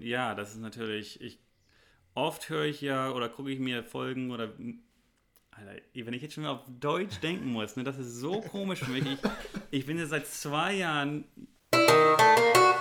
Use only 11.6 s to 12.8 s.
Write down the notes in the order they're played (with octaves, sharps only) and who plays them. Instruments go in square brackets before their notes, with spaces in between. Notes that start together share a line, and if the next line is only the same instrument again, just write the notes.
[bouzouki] E4
D#3
A3
A#3
F#4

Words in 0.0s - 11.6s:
Ja, das ist natürlich, ich, oft höre ich ja oder gucke ich mir Folgen oder Alter, wenn ich jetzt schon mal auf Deutsch denken muss, ne, das ist so komisch für mich. Ich, ich bin jetzt seit zwei Jahren